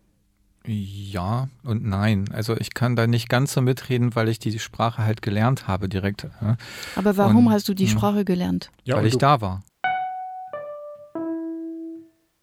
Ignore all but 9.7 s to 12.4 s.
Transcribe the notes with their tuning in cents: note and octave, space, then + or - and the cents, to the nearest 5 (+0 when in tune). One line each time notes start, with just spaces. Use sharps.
F#5 +10
D5 +5
E4 -15